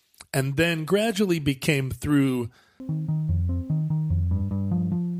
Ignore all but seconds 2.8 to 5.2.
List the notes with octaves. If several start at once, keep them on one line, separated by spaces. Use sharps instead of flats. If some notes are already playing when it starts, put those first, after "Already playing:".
Already playing: C4
D#3
D#3
F2
C4
D#3
D#3
F2
G2
G2
F3
F3